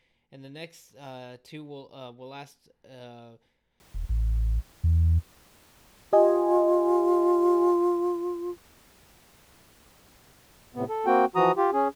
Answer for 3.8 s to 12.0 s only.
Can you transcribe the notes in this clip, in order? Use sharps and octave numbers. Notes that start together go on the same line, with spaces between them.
D#1
A1
E2
F4 G4 D#5 G#5
A2 C3 B3
A4
A#3 C4 F#4 G5
E3 F3 F#4 A#5 D#6
F4 G4
C#4 G#4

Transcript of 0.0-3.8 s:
and the next uh, two will uh, will last. Uh,